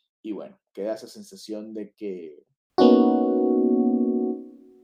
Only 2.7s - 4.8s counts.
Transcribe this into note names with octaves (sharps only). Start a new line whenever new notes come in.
A#3 B3 C#4 D#4 F#4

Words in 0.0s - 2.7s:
y bueno, queda esa sensación de que